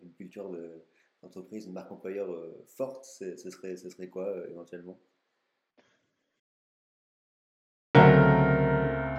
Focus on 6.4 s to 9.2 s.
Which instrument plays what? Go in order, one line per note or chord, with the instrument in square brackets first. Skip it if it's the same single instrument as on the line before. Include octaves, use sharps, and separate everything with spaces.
[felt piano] C#2 A3 C4 [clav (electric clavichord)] D3 F#3 F#5 [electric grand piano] A#4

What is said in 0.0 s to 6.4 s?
une culture d'entreprise, une marque employeur forte, ce serait, ce serait quoi éventuellement?